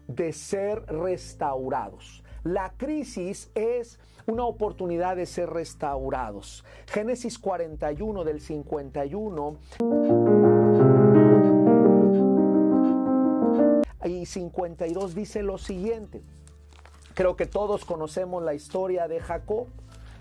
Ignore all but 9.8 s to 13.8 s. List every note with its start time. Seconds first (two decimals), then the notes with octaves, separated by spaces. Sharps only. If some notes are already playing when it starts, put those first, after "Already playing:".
Already playing: A#3
9.91 D4
10.09 A#2
10.26 G#3
10.43 A#2
10.61 G#3
10.79 C3
10.96 G#3
11.14 D#4
11.31 G3
11.49 D#4
11.66 A#3
11.84 G3
12.01 G3
12.18 C4
12.37 D#4
12.54 D#4
12.71 C4
12.89 D#4
13.06 C4
13.24 D#4
13.42 A#3
13.58 D4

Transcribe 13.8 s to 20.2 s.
y 52 dice lo siguiente. Creo que todos conocemos la historia de Jacob,